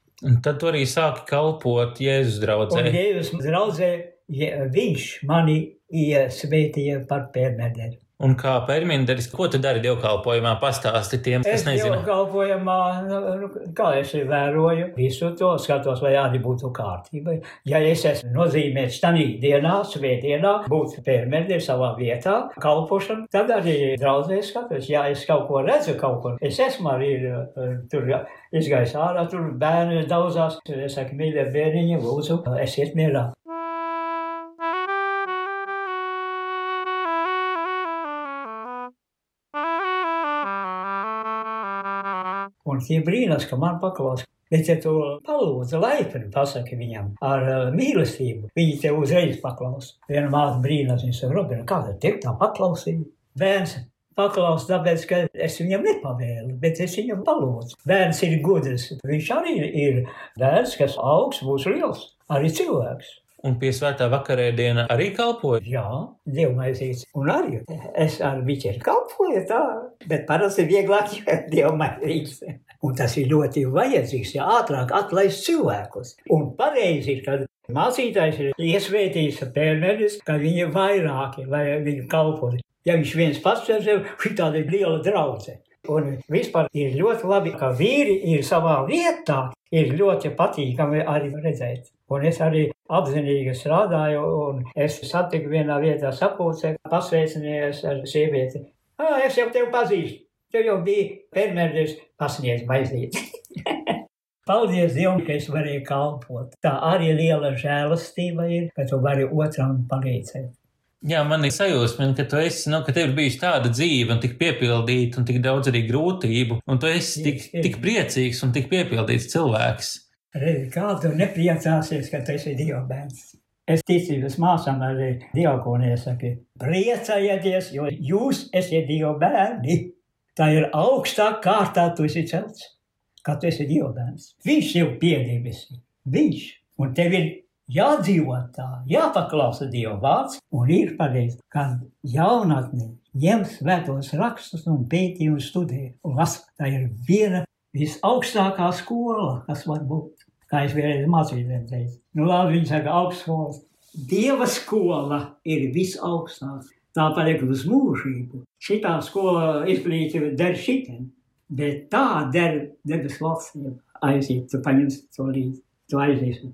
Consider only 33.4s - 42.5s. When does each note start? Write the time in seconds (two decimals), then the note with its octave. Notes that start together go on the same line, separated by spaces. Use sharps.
33.48 E4
34.60 E4
34.73 F#4
34.87 G4
35.26 F#4
35.46 G4
35.66 G4
35.87 F#4
36.86 F#4
37.05 E4
37.25 F#4
37.55 E4
37.66 F#4
37.85 E4
38.05 D4
38.25 C#4
38.45 A3
38.65 B3
39.54 D4
39.64 E4
39.79 G4
39.84 F#4
40.04 E4
40.24 D4
40.44 G3
40.64 F#3
40.84 G3
41.04 A3
41.23 A3
41.44 A3
41.64 G3
41.83 G3
42.03 G3
42.13 F#3
42.23 F#3
42.33 G3